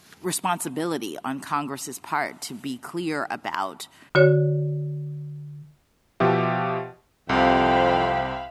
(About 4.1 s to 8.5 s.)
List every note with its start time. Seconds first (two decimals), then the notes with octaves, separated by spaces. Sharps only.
4.15 D3 F#4 C#5
6.20 B2 F3 G4 E5
7.29 C2 F2 C3 C5 E5 F5 G5 B5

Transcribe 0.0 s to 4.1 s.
responsibility on Congress's part to be clear about